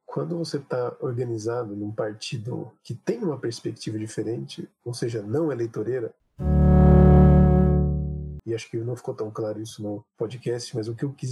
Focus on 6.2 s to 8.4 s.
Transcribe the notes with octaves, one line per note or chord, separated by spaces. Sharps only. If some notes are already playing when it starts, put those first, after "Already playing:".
D2 F#3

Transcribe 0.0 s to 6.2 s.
Quando você está organizado num partido que tem uma perspectiva diferente, ou seja, não eleitoreira,